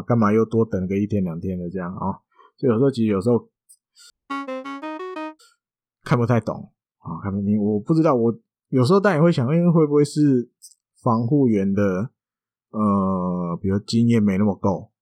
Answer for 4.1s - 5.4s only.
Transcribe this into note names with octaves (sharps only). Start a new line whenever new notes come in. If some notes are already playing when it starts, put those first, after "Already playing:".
C#4
C4
C#4
D#4
F#4
D#4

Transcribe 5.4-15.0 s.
看不太懂啊，看不清。我不知道，我有时候但也会想，因为会不会是防护员的呃，比如经验没那么够？